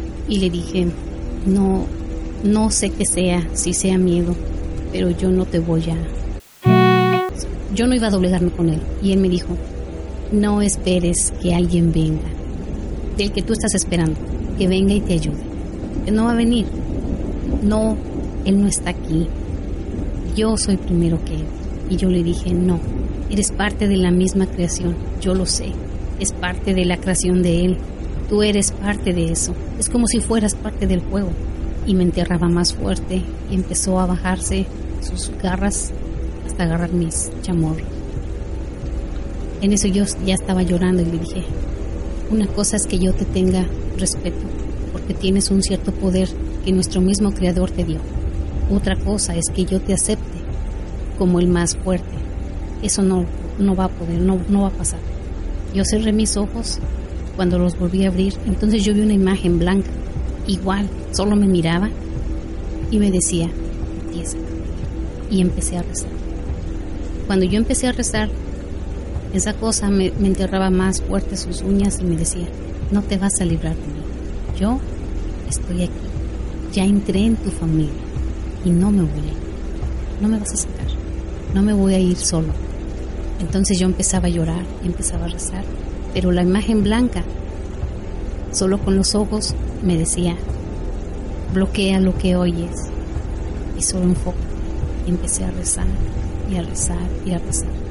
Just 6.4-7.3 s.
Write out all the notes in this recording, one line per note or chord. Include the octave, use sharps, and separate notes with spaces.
B2 F#3 A3 F#4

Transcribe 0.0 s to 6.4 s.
y le dije, no, no sé qué sea, si sea miedo, pero yo no te voy a...